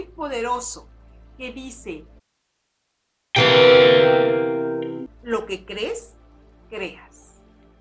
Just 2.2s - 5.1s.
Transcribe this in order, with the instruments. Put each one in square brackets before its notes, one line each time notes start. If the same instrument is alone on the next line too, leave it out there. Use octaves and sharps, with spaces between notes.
[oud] C3 E3 B3 [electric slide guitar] A#4 F5 G5